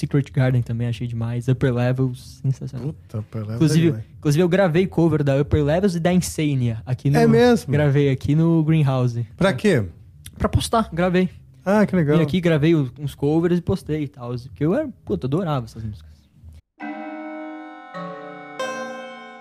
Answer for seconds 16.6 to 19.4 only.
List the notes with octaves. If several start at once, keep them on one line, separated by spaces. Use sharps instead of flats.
A3 C4 D4 D#4 F#5 G5
D3 F3 C#5 C#6
A#3 C5 D#5